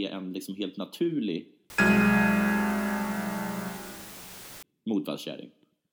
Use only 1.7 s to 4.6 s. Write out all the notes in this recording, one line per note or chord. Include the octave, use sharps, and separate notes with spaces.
C2 F#3 G#3 F6 G#6 D#7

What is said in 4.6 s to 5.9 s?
motvalskärring.